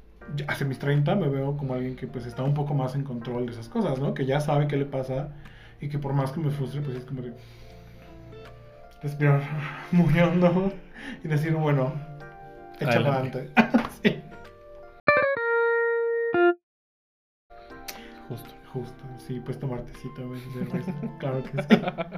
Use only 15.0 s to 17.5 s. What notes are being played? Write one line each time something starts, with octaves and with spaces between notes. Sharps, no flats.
D5
C5
C#5
A#4
F4